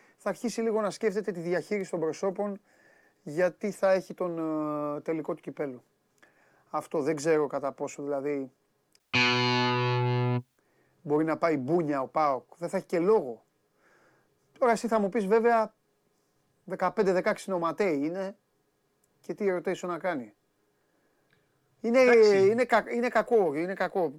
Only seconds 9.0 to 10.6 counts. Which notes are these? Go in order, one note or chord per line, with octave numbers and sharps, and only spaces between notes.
B2